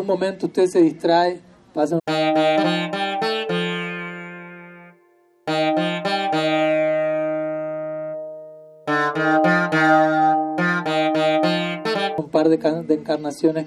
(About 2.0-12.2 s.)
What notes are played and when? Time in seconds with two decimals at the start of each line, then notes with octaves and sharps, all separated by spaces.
2.08 D#3
2.36 D#3
2.58 G3
2.64 F3
2.93 G3
3.22 A3
3.49 F3
5.47 D#3
5.77 F3
6.05 G3
6.32 D#3
8.87 D3
9.15 D#3
9.44 F3
9.72 D#3
10.58 F3
10.86 D#3
11.15 D#3
11.43 F3
11.85 A3
11.95 G3